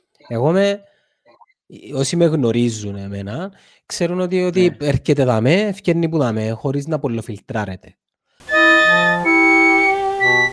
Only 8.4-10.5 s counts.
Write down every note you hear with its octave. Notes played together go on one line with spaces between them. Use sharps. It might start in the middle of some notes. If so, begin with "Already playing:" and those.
E4 D#5 A6
F3
E4 G4 C#7
B2 B6